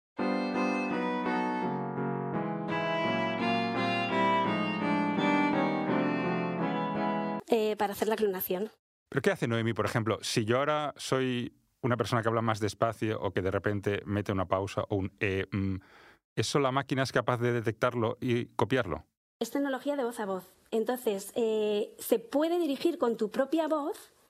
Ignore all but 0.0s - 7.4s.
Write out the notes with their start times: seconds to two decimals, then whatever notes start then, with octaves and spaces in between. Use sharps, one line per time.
0.19 G3 B3 D4 F4 C5
0.55 G3 B3 D4 F4 C5
0.91 F#3 B3 D#4 F#4 B4
1.26 F#3 B3 D#4 F#4 A4
1.62 C#3 F#3 A#3
1.97 C#3 F#3 A#3
2.32 G#2 E3 G#3
2.68 G#2 E3 G#3 E4
3.04 A#2 F#3 A#3 C#4
3.39 A#2 F#3 A#3 C#4 F4
3.74 A#2 G3 C4 F4
4.10 A#2 G3 C4 E4
4.45 A2 F3 G#3 D#4
4.81 A2 F3 G#3 D4
5.17 D#3 G3 B3 D4 D#4
5.53 D#3 G3 B3 C#4 D#4
5.87 C3 F3 A3 C4 D4 F#4
6.23 C3 F3 A3 D4 F#4
6.59 E3 G#3 B3 C#4 E4
6.94 E3 G#3 B3 C#4 E4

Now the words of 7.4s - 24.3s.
eh, para hacer la clonación. ¿Pero qué hace Noemi, por ejemplo? Si yo ahora soy una persona que habla más despacio o que de repente mete una pausa o un eh, mm, ¿eso la máquina es capaz de detectarlo y copiarlo? Es tecnología de voz a voz. Entonces, eh, se puede dirigir con tu propia voz